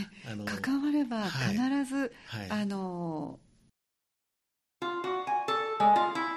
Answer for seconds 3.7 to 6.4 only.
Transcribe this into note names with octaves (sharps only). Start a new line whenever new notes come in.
F4
F#4
G#5
A4
G#3
F4
E4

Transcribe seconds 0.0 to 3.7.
あの関われば必ず、はいはい、あの